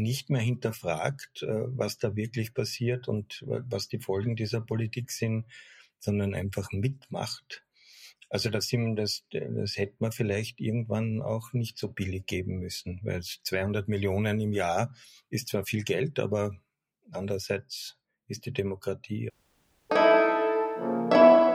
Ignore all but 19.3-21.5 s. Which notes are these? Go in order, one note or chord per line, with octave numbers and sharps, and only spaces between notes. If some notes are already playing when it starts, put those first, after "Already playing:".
D#4 E4 A4
C#3 F3 A#3
B3 E4 C#5 E5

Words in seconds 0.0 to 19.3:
nicht mehr hinterfragt, äh, was da wirklich passiert und was die Folgen dieser Politik sind, sondern einfach mitmacht. Also das, das, das hätte man vielleicht irgendwann auch nicht so billig geben müssen, weil 200 Millionen im Jahr ist zwar viel Geld, aber andererseits ist die Demokratie